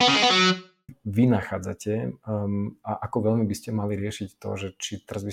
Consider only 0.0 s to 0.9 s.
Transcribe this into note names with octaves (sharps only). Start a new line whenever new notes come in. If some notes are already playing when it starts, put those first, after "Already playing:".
B3
C#3
G#3
B3
F#3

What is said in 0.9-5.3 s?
vy nachádzate um, a ako veľmi by ste mali riešiť to, že či teraz by